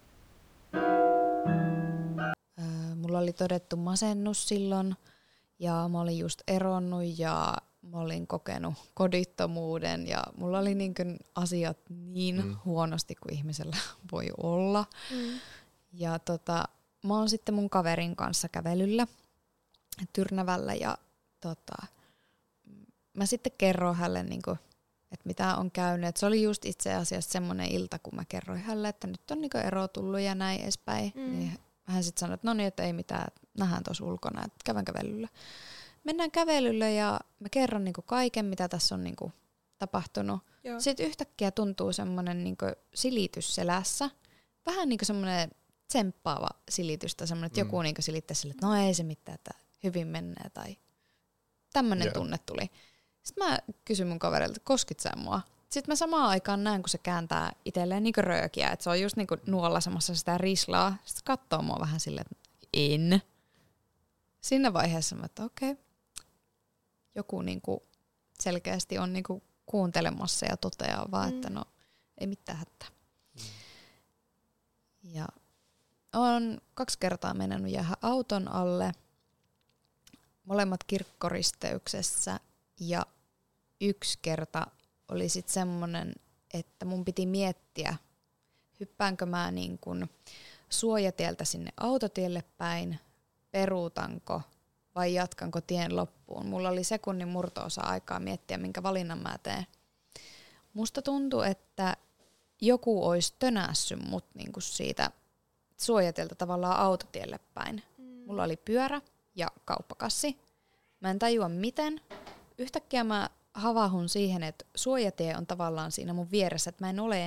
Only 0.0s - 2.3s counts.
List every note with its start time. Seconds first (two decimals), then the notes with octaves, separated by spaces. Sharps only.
0.73 D#4 E4 F#4 G#4 B4 F5
1.45 E3 G3 E6 G#6 A6
2.18 D#5 F#5 G5 F6 F#6 G#6